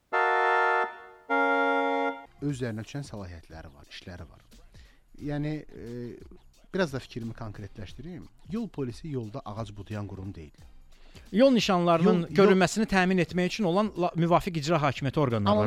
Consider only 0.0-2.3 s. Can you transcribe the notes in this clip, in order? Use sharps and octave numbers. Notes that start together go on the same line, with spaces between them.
F#4 A#4 D#5 F5 A5 E6
C#4 A#4 F5